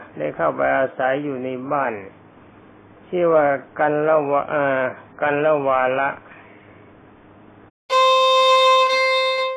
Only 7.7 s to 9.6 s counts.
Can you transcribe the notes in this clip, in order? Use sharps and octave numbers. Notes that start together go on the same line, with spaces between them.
C5
C5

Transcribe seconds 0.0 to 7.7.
ได้เข้าไปอาศัยอยู่ในบ้านชื่อว่ากันละวะกันละวาละ